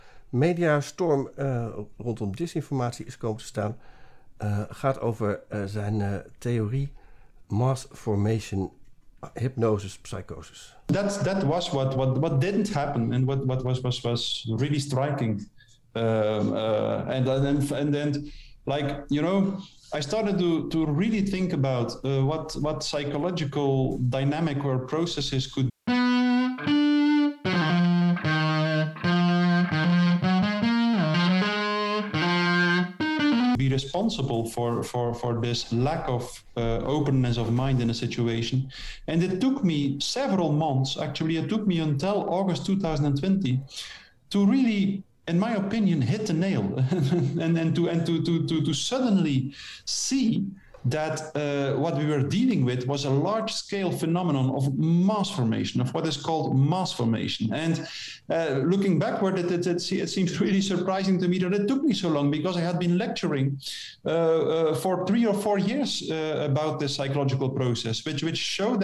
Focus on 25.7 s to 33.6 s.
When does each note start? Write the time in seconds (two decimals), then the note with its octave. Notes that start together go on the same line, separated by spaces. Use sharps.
25.88 B3
26.67 D4
27.45 F#3
27.54 F3
27.61 D#3
27.70 F3
28.25 D#3
29.04 F3
29.72 D#3
29.84 F3
30.23 F#3
30.42 G#3
30.63 A#3
31.01 D#3
31.14 F3
31.29 F#3
31.42 G#3
32.14 D#3
32.22 F3
33.01 D#4
33.19 D4
33.32 A#3
33.40 B3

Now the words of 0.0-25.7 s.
mediastorm rondom disinformatie is komen te staan. Gaat over zijn theorie mass formation hypnosis psychosis. That's that was what what what didn't happen and what what was was was really striking um, uh, and then and then like you know I started to to really think about uh, what what psychological dynamic or processes could